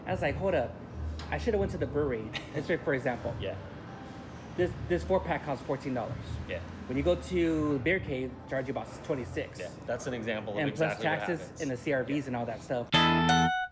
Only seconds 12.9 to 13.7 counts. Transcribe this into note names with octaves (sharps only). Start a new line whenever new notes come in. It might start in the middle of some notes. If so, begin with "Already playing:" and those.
E2 D4 E4 A4 D#5
F#5